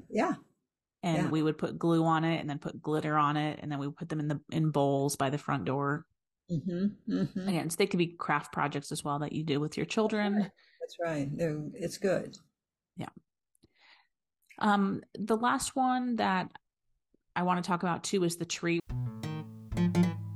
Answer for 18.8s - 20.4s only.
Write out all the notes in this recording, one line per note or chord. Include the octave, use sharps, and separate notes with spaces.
B2
A2
D#3
A2
G#2 F3
F3
E3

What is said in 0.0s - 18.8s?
yeah. And yeah. we would put glue on it, and then put glitter on it, and then we would put them in the in bowls by the front door. Mm-hmm, mm-hmm. Again, so they could be craft projects as well that you do with your children. That's right. That's right. It's good. Yeah. Um, the last one that I want to talk about too is the tree,